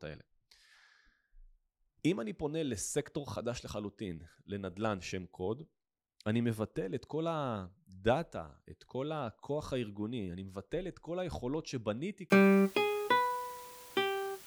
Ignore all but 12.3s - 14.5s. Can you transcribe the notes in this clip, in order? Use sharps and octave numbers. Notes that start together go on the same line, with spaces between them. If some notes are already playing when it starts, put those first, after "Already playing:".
G3
G#4
B4
G4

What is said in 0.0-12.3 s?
האלה. אם אני פונה לסקטור חדש לחלוטין, לנדל"ן שם קוד, אני מבטל את כל הדאטה, את כל הכוח הארגוני, אני מבטל את כל היכולות שבניתי